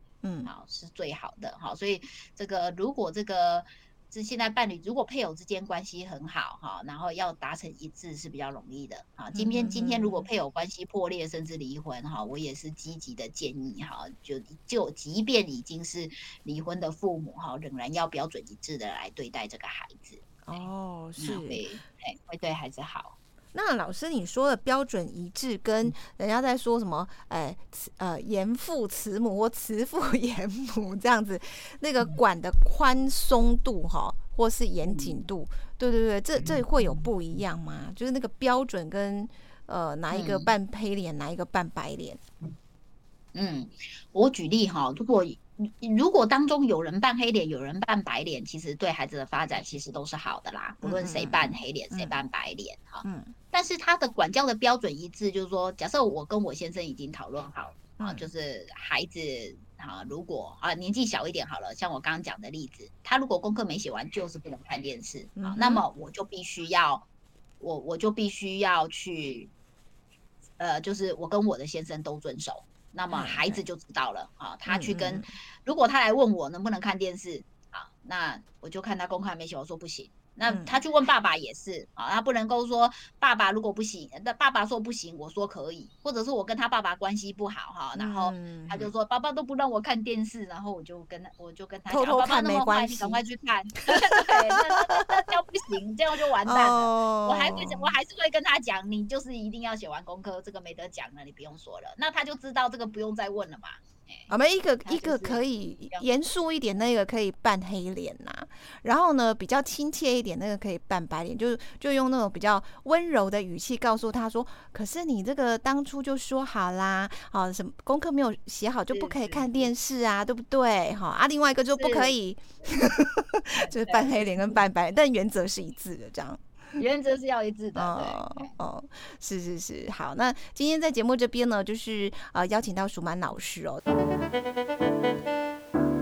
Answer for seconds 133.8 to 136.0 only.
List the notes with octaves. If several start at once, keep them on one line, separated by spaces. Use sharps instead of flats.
E2 D3 A3 D4
F#4
F#4
E4
B3
B3
B3
D4
D3 A3 B3 E4 D5
B3
D4
D2 D3 B3 E4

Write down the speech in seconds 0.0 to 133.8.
嗯，好是最好的哈。所以这个如果这个。是现在伴侣如果配偶之间关系很好哈，然后要达成一致是比较容易的啊。今天今天如果配偶关系破裂甚至离婚哈，我也是积极的建议哈，就就即便已经是离婚的父母哈，仍然要标准一致的来对待这个孩子。哦，是，会会对孩子好。那老师，你说的标准一致，跟人家在说什么？哎，呃，严父慈母或慈父 严母这样子，那个管的宽松度哈，或是严谨度，对对对，这这会有不一样吗？就是那个标准跟呃，哪一个半黑脸，哪一个半白脸？嗯，我举例哈，如果如果当中有人扮黑脸，有人扮白脸，其实对孩子的发展其实都是好的啦。不论谁扮黑脸，谁扮白脸，哈。嗯。但是他的管教的标准一致，就是说，假设我跟我先生已经讨论好啊，就是孩子啊，如果啊年纪小一点好了，像我刚刚讲的例子，他如果功课没写完，就是不能看电视啊。那么我就必须要，我我就必须要去，呃，就是我跟我的先生都遵守。那么孩子就知道了啊，他去跟，如果他来问我能不能看电视啊，那我就看他功课没写，我说不行。那他去问爸爸也是啊，他不能够说爸爸如果不行，那爸爸说不行，我说可以，或者是我跟他爸爸关系不好哈，然后他就说爸爸都不让我看电视，然后我就跟他我就跟他讲，爸爸那么坏，你赶快去看，对，不行，这样就完蛋了。我还会我还是会跟他讲，你就是一定要写完功课，这个没得讲了，你不用说了，那他就知道这个不用再问了嘛。我们一个一个可以严肃一点，那个可以扮黑脸呐。然后呢，比较亲切一点，那个可以扮白脸，就是就用那种比较温柔的语气告诉他说：“可是你这个当初就说好啦，啊，什么功课没有写好就不可以看电视啊，对不对？哈啊，另外一个就不可以，就是扮黑脸跟扮白，但原则是一致的，这样。”原则是要一致的。哦哦，是是是，好。那今天在节目这边呢，就是呃邀请到舒曼老师哦。